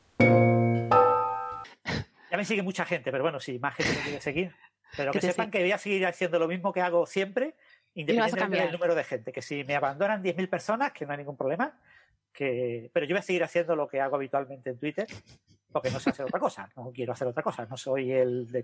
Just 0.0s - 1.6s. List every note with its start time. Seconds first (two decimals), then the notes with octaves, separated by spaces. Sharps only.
0.20 A#2 C5 C#7
0.91 B4 G5 A5 D#6 E6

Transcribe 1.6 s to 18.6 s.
Ya me sigue mucha gente, pero bueno, si más gente me quiere seguir. Pero que sepan que voy a seguir haciendo lo mismo que hago siempre, independientemente del número de gente. Que si me abandonan 10.000 personas, que no hay ningún problema, que, pero yo voy a seguir haciendo lo que hago habitualmente en Twitter, porque no sé hacer otra cosa, no quiero hacer otra cosa, no soy el de